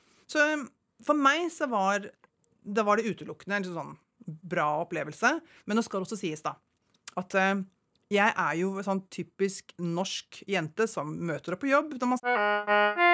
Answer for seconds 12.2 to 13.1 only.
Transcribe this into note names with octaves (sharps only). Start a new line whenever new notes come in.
B3
G#3
G#3
F4